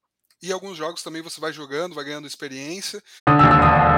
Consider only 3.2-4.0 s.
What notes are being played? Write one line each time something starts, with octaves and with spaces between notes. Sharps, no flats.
D3 D#6
E6
D#2
E6
E1 D#6